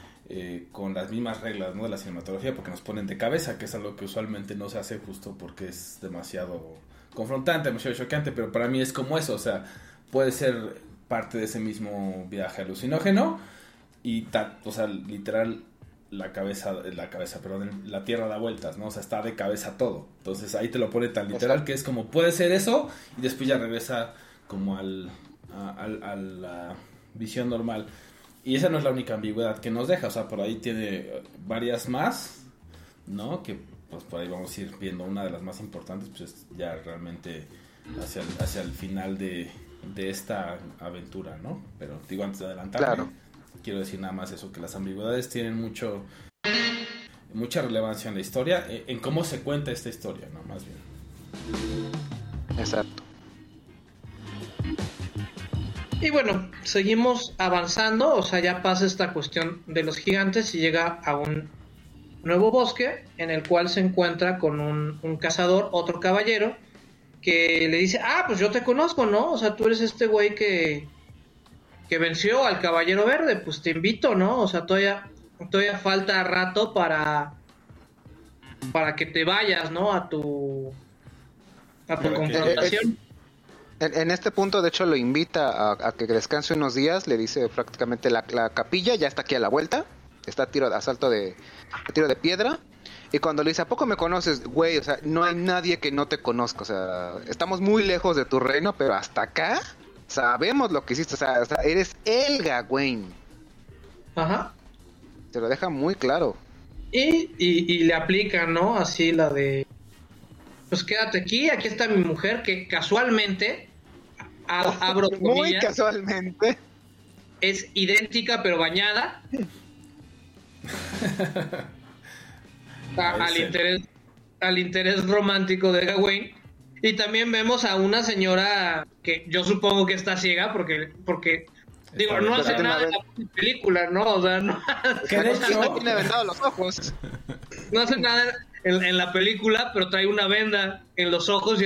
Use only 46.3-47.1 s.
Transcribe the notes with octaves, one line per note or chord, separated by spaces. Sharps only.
G#3
A#3